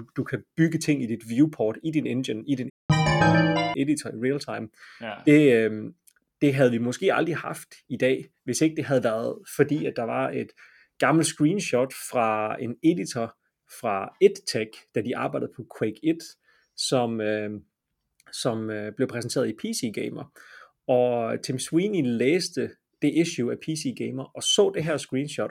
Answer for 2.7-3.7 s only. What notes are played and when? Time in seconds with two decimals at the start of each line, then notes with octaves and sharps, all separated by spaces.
2.90 D#3 G5 B5 A#6 D7
3.06 C#2 G#3 D5 A6 C#7
3.20 A2 E3 D#4 G#5 G6
3.35 D5
3.56 F5 B5